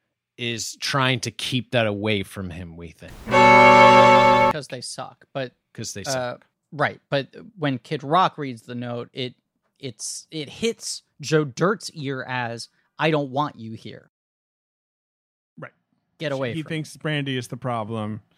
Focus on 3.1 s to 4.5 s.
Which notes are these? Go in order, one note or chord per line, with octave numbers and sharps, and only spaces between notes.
B2 G3 A4 C#5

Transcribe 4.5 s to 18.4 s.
because they suck. But Because they uh, suck. right, but when Kid Rock reads the note, it it's it hits Joe Dirt's ear as "I don't want you here." Get away. He thinks Brandy is the problem.